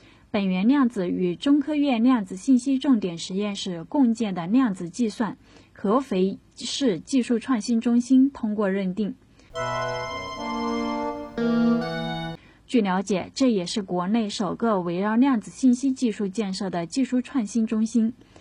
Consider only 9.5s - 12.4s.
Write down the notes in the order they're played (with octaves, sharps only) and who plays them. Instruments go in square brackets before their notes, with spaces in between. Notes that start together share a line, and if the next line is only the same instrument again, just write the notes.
[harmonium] B2 B4 E5 [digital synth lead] C6
[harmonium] F#2
A#3 D4
[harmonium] E3 [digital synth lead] A#3
[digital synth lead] F#5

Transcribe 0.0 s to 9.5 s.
本源量子与中科院量子信息重点实验室共建的量子计算合肥市技术创新中心通过认定。